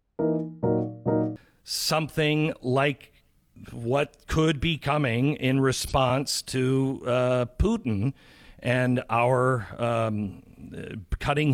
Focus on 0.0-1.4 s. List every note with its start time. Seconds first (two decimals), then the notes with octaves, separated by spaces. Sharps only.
0.19 E3 A#3 D#4 A#4
0.63 A#2 F#3 A#3 D#4 A#4
1.05 A#2 F#3 A#3 D#4 A#4